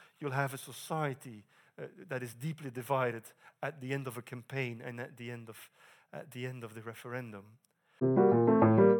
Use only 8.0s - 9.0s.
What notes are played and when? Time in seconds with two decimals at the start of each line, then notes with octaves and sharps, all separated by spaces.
8.01 C3
8.16 G3 A#3 F#4
8.32 A#2
8.47 A3 C4
8.62 A2
8.78 G3 A#3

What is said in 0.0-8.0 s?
you'll have a society uh, that is deeply divided at the end of a campaign and at the end of at the end of the referendum.